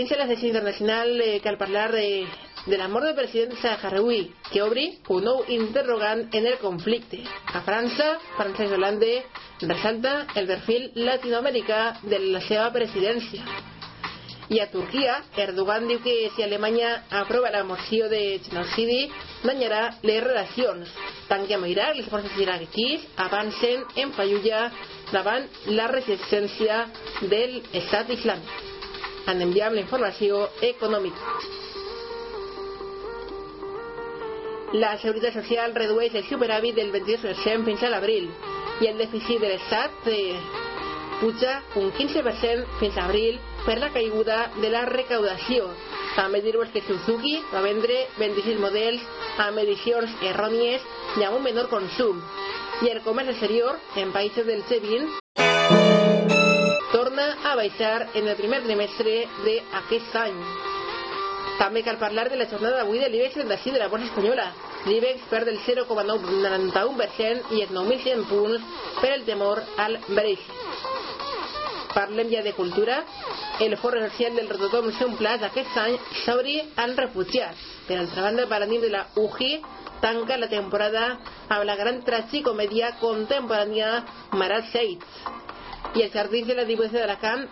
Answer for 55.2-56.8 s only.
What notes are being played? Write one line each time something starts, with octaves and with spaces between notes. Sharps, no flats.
E2 B3 G#4 D5
F3 G#3 A4 D#5
D4 E6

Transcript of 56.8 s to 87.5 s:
torna a baixar en el primer trimestre d'aquest any. També cal parlar de la jornada d'avui de l'IBEX 36 de la borsa espanyola. L'IBEX perd el 0,91% i els 9.100 punts per el temor al Brexit. Parlem ja de cultura. El foro social del Rototom un Pla d'aquest any s'obri en refugiats. Per altra banda, per de la UGI tanca la temporada amb la gran tragicomèdia contemporània Marat Seitz. I els jardins de la Diputació d'Alacant